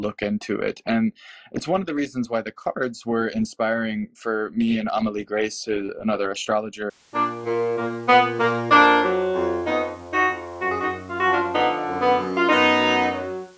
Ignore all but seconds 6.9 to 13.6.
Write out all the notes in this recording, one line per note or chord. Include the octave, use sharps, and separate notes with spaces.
A#2 A#3 D4
A#2
A#2 A#3
A#2 B3
A#2 A#3
F2 A#3 D4
F#3
F2
F2 B3 D#4
F2
D#4 F#4
F2
F#2 F#4
G#4
D#4 F#4
F#2
F4
F3 F#4
D4 F4
D3 B3 D#4
F#2
B3
F#2
F4
F#2 B3 D#4
F#3
F#3